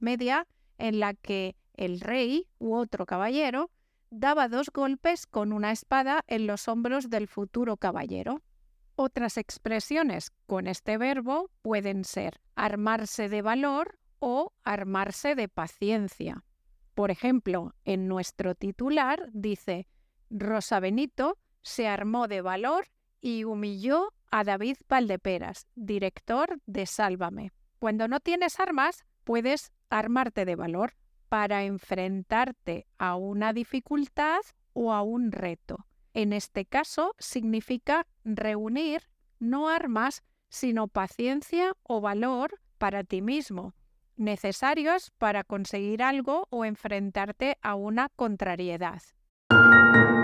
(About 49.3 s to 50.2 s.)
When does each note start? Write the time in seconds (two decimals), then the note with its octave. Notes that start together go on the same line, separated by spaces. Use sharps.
49.50 A#2 F6
49.72 A#6
49.94 A#2 A#6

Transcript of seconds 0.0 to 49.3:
Media en la que el rey u otro caballero daba dos golpes con una espada en los hombros del futuro caballero. Otras expresiones con este verbo pueden ser armarse de valor o armarse de paciencia. Por ejemplo, en nuestro titular dice, Rosa Benito se armó de valor y humilló a David Valdeperas, director de Sálvame. Cuando no tienes armas, puedes armarte de valor para enfrentarte a una dificultad o a un reto. En este caso significa reunir no armas, sino paciencia o valor para ti mismo, necesarios para conseguir algo o enfrentarte a una contrariedad.